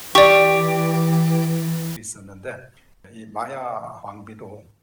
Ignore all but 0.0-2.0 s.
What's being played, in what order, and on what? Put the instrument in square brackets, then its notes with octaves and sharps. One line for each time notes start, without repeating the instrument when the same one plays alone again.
[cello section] E3 [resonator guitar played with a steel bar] G4 [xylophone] D5 C#6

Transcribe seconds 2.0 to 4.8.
있었는데 이 마야 왕비도